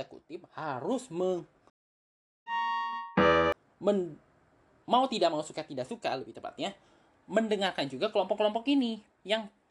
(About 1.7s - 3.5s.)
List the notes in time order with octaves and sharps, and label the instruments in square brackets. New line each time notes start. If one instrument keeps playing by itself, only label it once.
[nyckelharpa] A#5 C#6
[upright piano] E2 [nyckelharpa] G#4 D5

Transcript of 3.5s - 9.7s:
men, mau tidak mau suka tidak suka lebih tepatnya mendengarkan juga kelompok-kelompok ini yang